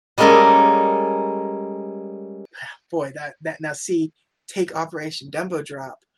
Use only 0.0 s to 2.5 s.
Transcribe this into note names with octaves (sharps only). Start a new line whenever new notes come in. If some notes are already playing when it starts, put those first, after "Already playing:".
G3 G#3 A#3 C#4 A4 A#4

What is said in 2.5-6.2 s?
boy, that that now see take Operation Dumbo Drop,